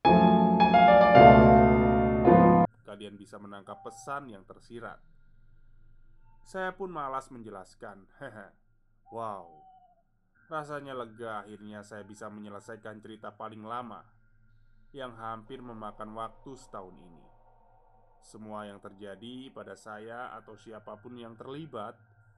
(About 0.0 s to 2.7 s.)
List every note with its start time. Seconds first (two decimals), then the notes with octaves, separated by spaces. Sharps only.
0.05 F#2 F3 A3 G#5
0.60 G#5
0.74 F5
0.88 D5
1.01 D5
1.15 C#2 B2 A3 F4 F5
2.25 G#2 F3 B3 F4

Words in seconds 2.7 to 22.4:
kalian bisa menangkap pesan yang tersirat. Saya pun malas menjelaskan. Hehe. wow. Rasanya lega akhirnya saya bisa menyelesaikan cerita paling lama yang hampir memakan waktu setahun ini. Semua yang terjadi pada saya atau siapa pun yang terlibat,